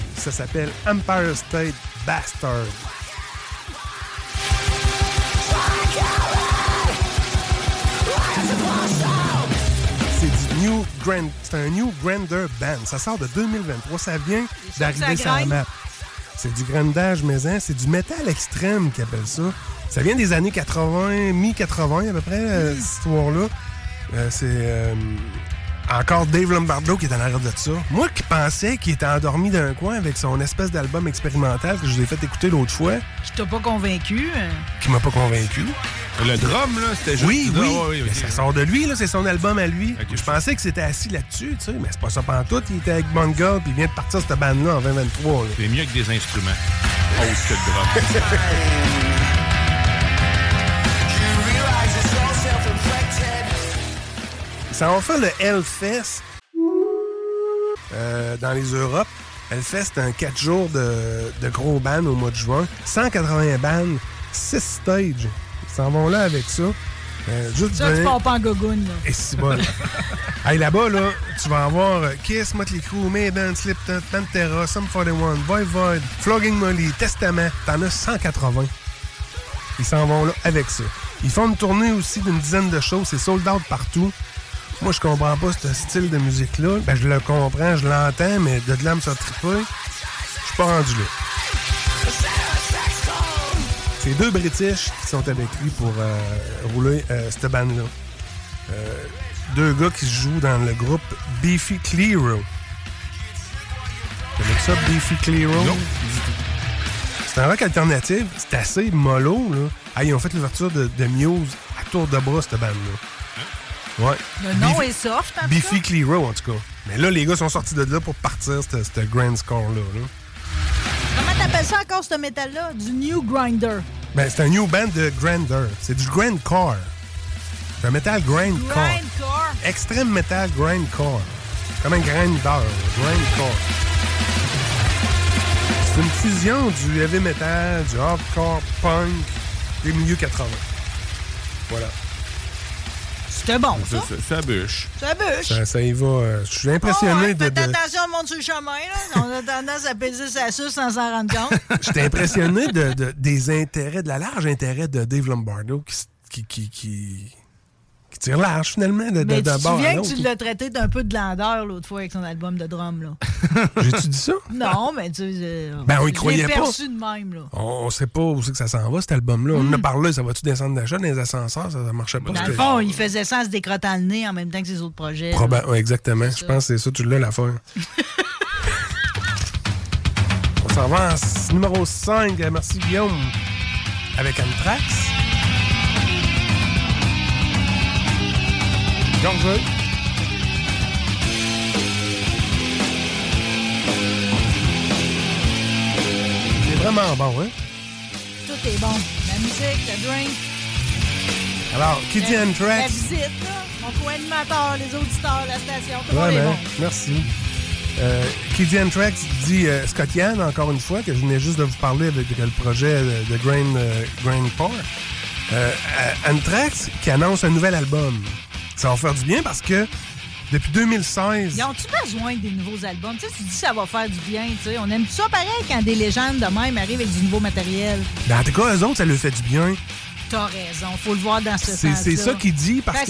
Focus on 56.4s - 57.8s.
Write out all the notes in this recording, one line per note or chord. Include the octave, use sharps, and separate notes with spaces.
E4
F#4
G#4